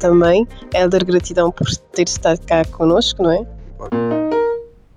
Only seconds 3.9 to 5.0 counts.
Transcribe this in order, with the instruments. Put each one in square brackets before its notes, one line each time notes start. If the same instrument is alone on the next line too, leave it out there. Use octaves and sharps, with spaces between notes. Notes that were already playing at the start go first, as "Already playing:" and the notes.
[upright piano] A#2
D#4
A#4